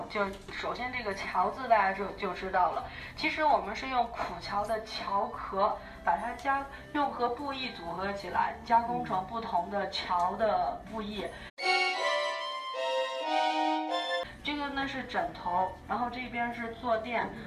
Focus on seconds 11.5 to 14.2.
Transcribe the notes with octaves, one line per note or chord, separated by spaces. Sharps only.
F#4 F#5 G5 F6 C#7
D5 E5 B5 C6 B6
C6
C5 E5 A#5
D#4 F#5 G5
C5 F5 C6 A6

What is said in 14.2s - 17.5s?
这个呢是枕头，然后这边是坐垫、